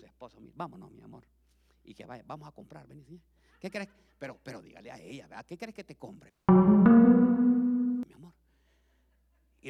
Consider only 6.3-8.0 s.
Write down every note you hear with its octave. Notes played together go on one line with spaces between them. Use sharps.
F#3
G#3
A#3
B3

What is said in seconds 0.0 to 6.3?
esposo. Vámonos, mi amor. Y que vaya, vamos a comprar. ¿Qué crees? Pero, pero dígale a ella, ¿verdad? ¿qué crees que te compre,